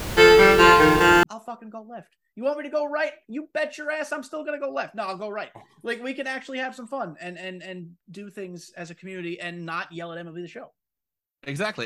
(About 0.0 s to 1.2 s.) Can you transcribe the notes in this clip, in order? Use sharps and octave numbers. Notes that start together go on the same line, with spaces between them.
F3 A4
G3
F3 F4
D#3
F3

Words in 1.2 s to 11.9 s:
I'll fucking go left. You want me to go right? You bet your ass i'm still gonna go left. No i'll go right. Like we can actually have some fun and and and do things as a community and not yell at mlb the show. Exactly.